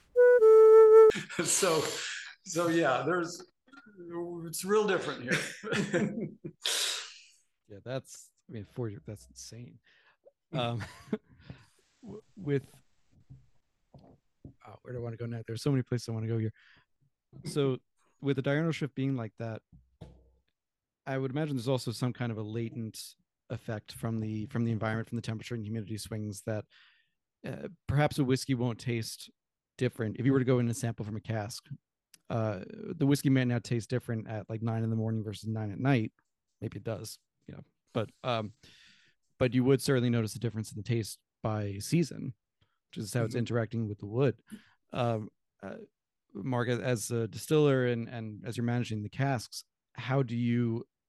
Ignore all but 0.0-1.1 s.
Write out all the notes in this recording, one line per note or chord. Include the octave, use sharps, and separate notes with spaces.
B4
A4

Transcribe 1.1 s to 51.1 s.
so so yeah, there's it's real different here. yeah, that's I mean 40 that's insane. Um, with oh, where do I want to go now? There's so many places I want to go here. So with the diurnal shift being like that, I would imagine there's also some kind of a latent effect from the from the environment, from the temperature and humidity swings that uh, perhaps a whiskey won't taste different if you were to go in and sample from a cask. Uh, the whiskey may now taste different at like nine in the morning versus nine at night. Maybe it does, you know, but um, but you would certainly notice a difference in the taste by season, which is how mm-hmm. it's interacting with the wood. Um, uh, Mark, as a distiller and and as you're managing the casks, how do you